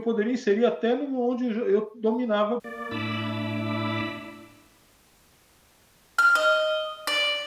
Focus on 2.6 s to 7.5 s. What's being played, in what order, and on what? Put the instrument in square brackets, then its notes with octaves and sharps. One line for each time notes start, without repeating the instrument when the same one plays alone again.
[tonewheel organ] A#3 D5
A2 D4 E4 B5 D6 E6
[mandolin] F6
D#5
D5